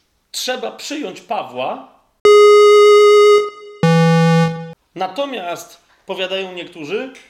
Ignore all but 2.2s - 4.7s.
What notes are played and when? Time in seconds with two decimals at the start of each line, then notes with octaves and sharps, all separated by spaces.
2.25 G#4
3.83 E3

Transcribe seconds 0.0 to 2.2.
trzeba przyjąć Pawła,